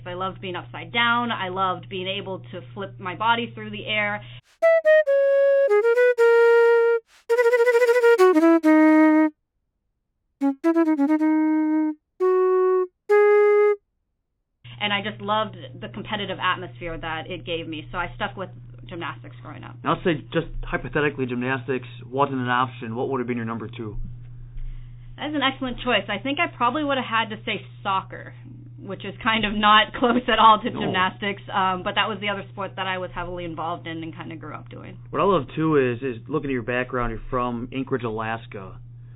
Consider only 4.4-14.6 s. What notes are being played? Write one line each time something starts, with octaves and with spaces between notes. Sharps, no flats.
E5
D#5
C#5
G#4
A#4
B4
A#4
A#4
B4
A#4
B4
A#4
B4
A#4
B4
A#4
B4
A#4
F#4
D#4
E4
D#4
C#4
E4
E4
D#4
C#4
D#4
D#4
F#4
G#4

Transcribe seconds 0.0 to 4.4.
I loved being upside down. I loved being able to flip my body through the air.